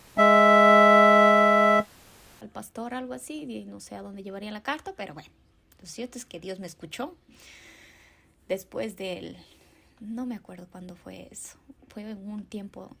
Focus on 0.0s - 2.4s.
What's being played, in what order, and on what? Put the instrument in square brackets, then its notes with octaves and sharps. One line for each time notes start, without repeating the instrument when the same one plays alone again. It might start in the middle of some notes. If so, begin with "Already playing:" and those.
[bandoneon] G#3 E5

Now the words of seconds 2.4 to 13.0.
al pastor algo así, y no sé a dónde llevaría la carta, pero bueno, lo cierto es que Dios me escuchó después del, no me acuerdo cuándo fue eso, fue en un tiempo,